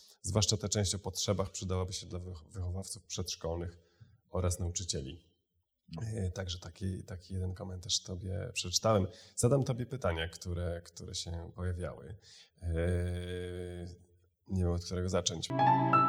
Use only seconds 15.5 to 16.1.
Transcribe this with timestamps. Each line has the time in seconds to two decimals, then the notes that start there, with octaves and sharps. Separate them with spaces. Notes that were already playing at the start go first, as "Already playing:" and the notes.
Already playing: C3 F#3 C#4 E4
15.59 G#5
15.67 A5
15.93 E6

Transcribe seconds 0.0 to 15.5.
Zwłaszcza ta część o potrzebach przydałaby się dla wychowawców przedszkolnych oraz nauczycieli. E, także taki, taki jeden komentarz Tobie przeczytałem. Zadam Tobie pytania, które, które się pojawiały. E, nie wiem, od którego zacząć.